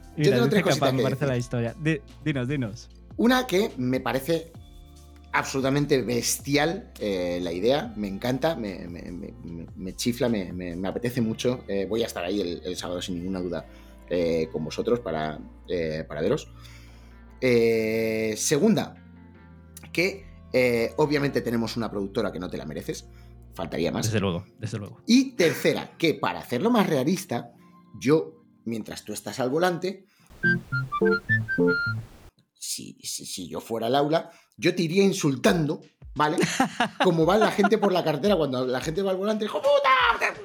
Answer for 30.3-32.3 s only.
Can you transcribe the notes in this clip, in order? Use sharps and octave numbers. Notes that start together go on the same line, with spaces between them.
C3 F3 A3 F4 G6
C3 F6
D6
G3 F4 A4 G6
F6
A2 A6
G6
F3 C4 A4
F6
A2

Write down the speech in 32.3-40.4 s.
si, si, si yo fuera el aula, yo te iría insultando, ¿vale? Como va la gente por la carretera cuando la gente va al volante, ¡hijo puta!